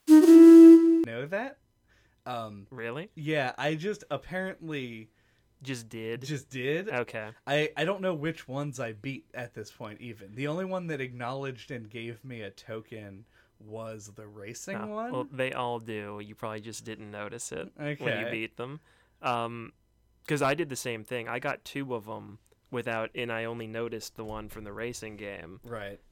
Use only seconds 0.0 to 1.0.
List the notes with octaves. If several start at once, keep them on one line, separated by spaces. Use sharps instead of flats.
D#4
F#4
E4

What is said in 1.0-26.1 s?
know that. Um, Really? yeah, I just apparently Just did? just did. okay. I, I don't know which ones I beat at this point even. The only one that acknowledged and gave me a token was the racing Ah, one. Well, they all do. You probably just didn't notice it when you beat them. Um, because I did the same thing. I got two of them without, and I only noticed the one from the racing game. right.